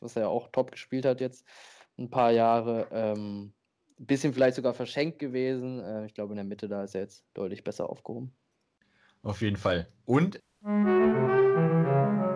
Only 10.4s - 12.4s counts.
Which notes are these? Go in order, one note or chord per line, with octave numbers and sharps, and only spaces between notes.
G#3
F#4
A3
C3
G4
E3
E3
C#3
G#3
F#3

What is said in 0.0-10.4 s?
was er auch top gespielt hat jetzt ein paar Jahre, ähm, ein bisschen vielleicht sogar verschenkt gewesen. Äh, ich glaube, in der Mitte da ist er jetzt deutlich besser aufgehoben. Auf jeden Fall. Und